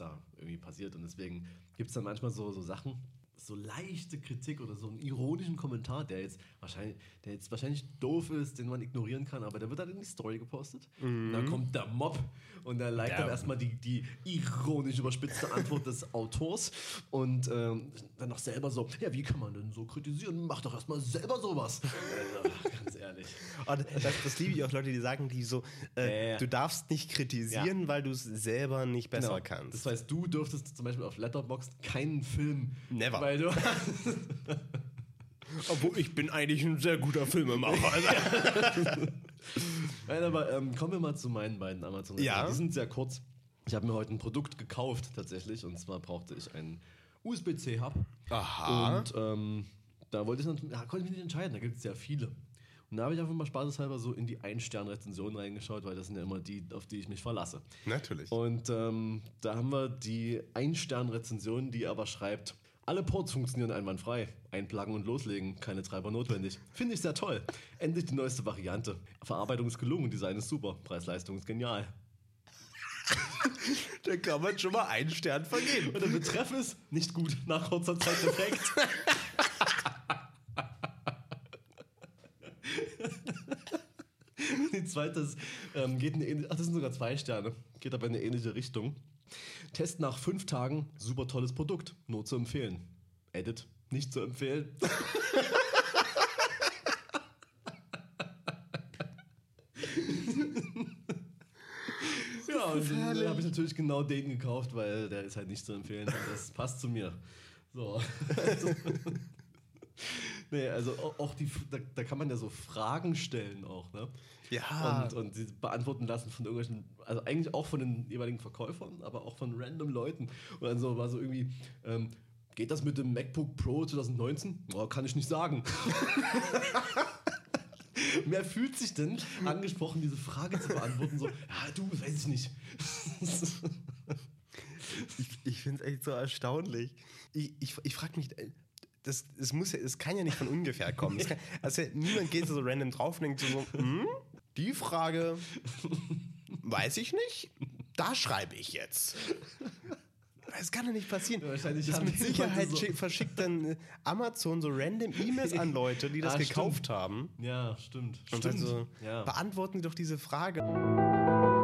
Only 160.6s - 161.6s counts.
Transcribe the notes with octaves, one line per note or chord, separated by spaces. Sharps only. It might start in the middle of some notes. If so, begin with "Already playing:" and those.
Already playing: A2 E5
E3
F#4
A2
E3 G4
E3 G4
A2 B4
F#3 B4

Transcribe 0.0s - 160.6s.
da irgendwie passiert. Und deswegen gibt es dann manchmal so, so Sachen, so leichte Kritik oder so einen ironischen Kommentar, der jetzt wahrscheinlich, der jetzt wahrscheinlich doof ist, den man ignorieren kann, aber der wird dann in die Story gepostet. Mhm. Und dann kommt der Mob und der liked ja. dann erstmal die, die ironisch überspitzte Antwort des Autors und ähm, dann noch selber so, ja, wie kann man denn so kritisieren? Mach doch erstmal selber sowas. also, ganz ehrlich. Und das, das liebe ich auch Leute, die sagen, die so, äh, äh. du darfst nicht kritisieren, ja. weil du es selber nicht besser genau. kannst. Das heißt, du dürftest zum Beispiel auf Letterboxd keinen Film Never weil. Obwohl ich bin eigentlich ein sehr guter Filmemacher. Nein, aber ähm, kommen wir mal zu meinen beiden Amazon. Ja. Die sind sehr kurz. Ich habe mir heute ein Produkt gekauft tatsächlich und zwar brauchte ich einen USB-C-Hub. Aha. Und ähm, da wollte ich ja, konnte ich mich nicht entscheiden. Da gibt es sehr viele. Und da habe ich einfach mal spaßeshalber so in die Ein-Stern-Rezensionen reingeschaut, weil das sind ja immer die, auf die ich mich verlasse. Natürlich. Und ähm, da haben wir die Ein-Stern-Rezension, die aber schreibt, alle Ports funktionieren einwandfrei. Einplagen und loslegen, keine Treiber notwendig. Finde ich sehr toll. Endlich die neueste Variante. Verarbeitung ist gelungen, Design ist super, Preis-Leistung ist genial. da kann man schon mal einen Stern vergeben. Und der Betreff ist nicht gut, nach kurzer Zeit defekt. die zweite ist, ähm, geht eine, ach, das sind sogar zwei Sterne, geht aber in eine ähnliche Richtung. Test nach fünf Tagen, super tolles Produkt, nur zu empfehlen. Edit, nicht zu empfehlen. ja, und dann habe ich natürlich genau den gekauft, weil der ist halt nicht zu empfehlen das passt zu mir. So. Nee, also auch die, da, da, kann man ja so Fragen stellen auch, ne? Ja. Und, und sie beantworten lassen von irgendwelchen, also eigentlich auch von den jeweiligen Verkäufern, aber auch von random Leuten. Und dann so war so irgendwie, ähm, geht das mit dem MacBook Pro 2019? Oh, kann ich nicht sagen. Wer fühlt sich denn angesprochen, diese Frage zu beantworten? So, ja, du, weiß ich nicht. ich ich finde es echt so erstaunlich. Ich, ich, ich frage mich, äh, das, das, muss ja, das kann ja nicht von ungefähr kommen. Kann, also niemand geht so random drauf und denkt so, hm, die Frage weiß ich nicht, da schreibe ich jetzt. Das kann doch nicht passieren. Wahrscheinlich das mit die Sicherheit so- schick- verschickt dann äh, Amazon so random E-Mails an Leute, die das Ah, gekauft stimmt. haben. Ja, stimmt. Und sagt so, ja. beantworten Sie doch diese Frage.